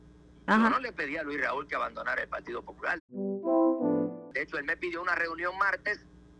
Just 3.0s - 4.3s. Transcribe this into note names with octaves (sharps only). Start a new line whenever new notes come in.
B2 G3
C4 E4
A2 F3 A3 B3 D4